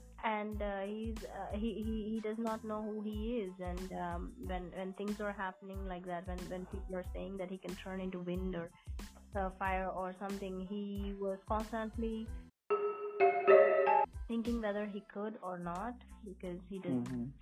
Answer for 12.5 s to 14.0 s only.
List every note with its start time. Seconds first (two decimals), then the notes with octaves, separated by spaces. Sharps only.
12.70 G#4
13.20 G4 F5
13.47 G4 G#4 C#5 D#5 E5
13.87 G#5 A5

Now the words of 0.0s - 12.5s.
and uh, he's uh, he, he he does not know who he is and um when when things are happening like that when when people are saying that he can turn into wind or uh, fire or something he was constantly